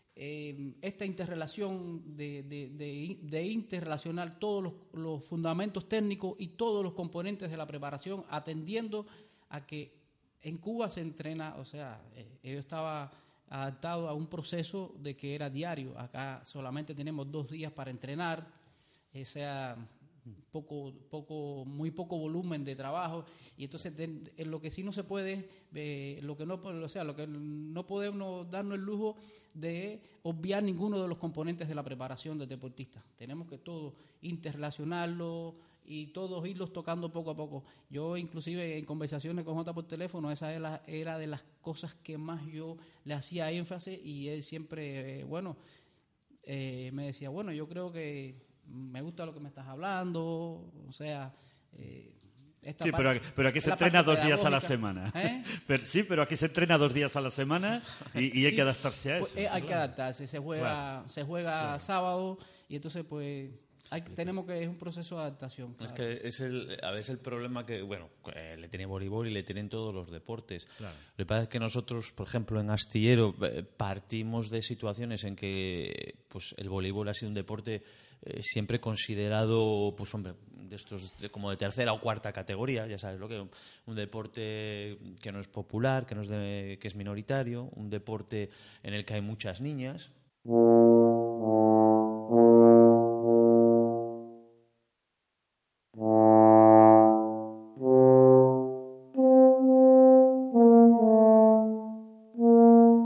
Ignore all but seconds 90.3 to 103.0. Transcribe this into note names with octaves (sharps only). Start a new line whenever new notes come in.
A#2
A2
A#2
A#2
A2
C3
C4
C4
A#3
A3
A#3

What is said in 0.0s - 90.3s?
eh, esta interrelación de, de, de- de interrelacionar todos los, los fundamentos técnicos y todos los componentes de la preparación, atendiendo a que en Cuba se entrena, o sea, eh, yo estaba adaptado a un proceso de que era diario. Acá solamente tenemos dos días para entrenar, eh, sea poco, poco, muy poco volumen de trabajo y entonces en lo que sí no se puede, eh, lo que no, o sea, lo que no podemos darnos el lujo de obviar ninguno de los componentes de la preparación del deportista. Tenemos que todo interrelacionarlo y todos irlos tocando poco a poco. Yo inclusive en conversaciones con J por teléfono, esa era, era de las cosas que más yo le hacía énfasis y él siempre, eh, bueno, eh, me decía, bueno, yo creo que me gusta lo que me estás hablando, o sea... eh, esta Sí, parte- pero, pero aquí se entrena dos días a la semana. ¿Eh? Pero- sí, pero aquí se entrena dos días a la semana y, y hay que adaptarse a pues, eso. eh, hay que adaptarse, se juega, Claro. se juega sábado y entonces pues hay, tenemos que es un proceso de adaptación. Es que es el, a veces el problema que, bueno, eh, le tiene voleibol y le tienen todos los deportes. Claro. Lo que pasa es que nosotros, por ejemplo, en Astillero, eh, partimos de situaciones en que pues el voleibol ha sido un deporte eh, siempre considerado, pues hombre, de estos de- como de tercera o cuarta categoría, ya sabes lo que un deporte que no es popular, que no es de- que es minoritario, un deporte en el que hay muchas niñas,